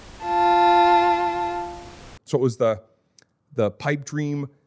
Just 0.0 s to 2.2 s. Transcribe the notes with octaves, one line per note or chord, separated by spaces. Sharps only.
F4 A5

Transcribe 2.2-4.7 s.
So it was the the pipe dream